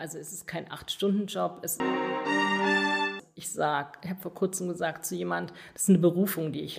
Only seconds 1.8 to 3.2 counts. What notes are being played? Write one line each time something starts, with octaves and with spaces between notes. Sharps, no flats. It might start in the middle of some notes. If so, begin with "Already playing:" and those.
Already playing: D#3 F#3 C4 A#5
G3 D4 A#5
A5